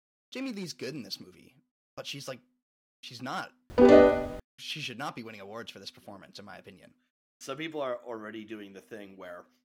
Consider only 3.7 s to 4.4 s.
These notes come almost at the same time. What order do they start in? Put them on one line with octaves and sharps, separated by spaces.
B3 G4 B4 D4 D#5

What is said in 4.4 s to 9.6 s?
she should not be winning awards for this performance in my opinion. Some people are already doing the thing where,